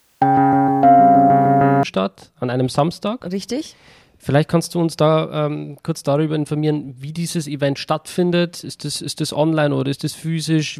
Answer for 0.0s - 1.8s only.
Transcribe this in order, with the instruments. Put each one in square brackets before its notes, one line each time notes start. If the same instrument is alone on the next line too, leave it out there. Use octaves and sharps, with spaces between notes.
[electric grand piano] C#3 [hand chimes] G5
[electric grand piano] C#3
C#3
C#3
[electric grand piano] C4 [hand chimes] F5
[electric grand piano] G3
C#3
C#3
C#3
C#3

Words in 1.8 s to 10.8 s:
statt, an einem Samstag. Richtig. Vielleicht kannst du uns da ähm, kurz darüber informieren, wie dieses Event stattfindet. Ist das, ist das online oder ist das physisch?